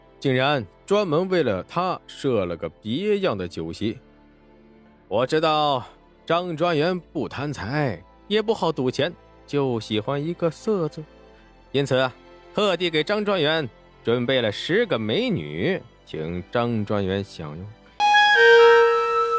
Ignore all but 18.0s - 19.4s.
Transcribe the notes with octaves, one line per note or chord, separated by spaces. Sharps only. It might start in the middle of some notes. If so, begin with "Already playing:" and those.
Already playing: G#5
G#6
A#4 G6
E6